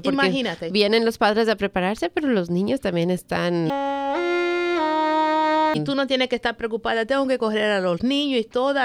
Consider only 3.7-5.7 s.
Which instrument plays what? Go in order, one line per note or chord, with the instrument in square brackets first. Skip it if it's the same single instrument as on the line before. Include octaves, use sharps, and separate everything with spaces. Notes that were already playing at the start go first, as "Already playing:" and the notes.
Already playing: [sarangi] C#4
F4
D#4